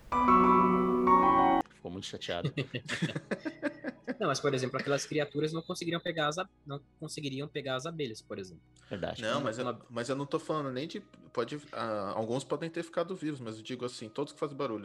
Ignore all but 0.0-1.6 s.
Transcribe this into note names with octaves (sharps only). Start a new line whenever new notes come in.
B3 B5 D6
F#3 C#6 E6
F#3 B5 D6
F#3
B3
F#3
C#4 A#5 C#6
E4 G5 B5
C#4 F#5 A#5